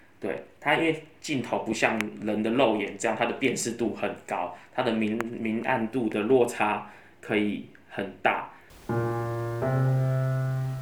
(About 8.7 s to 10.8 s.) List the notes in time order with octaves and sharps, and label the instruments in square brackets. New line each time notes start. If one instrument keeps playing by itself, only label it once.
[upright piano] A#2
C3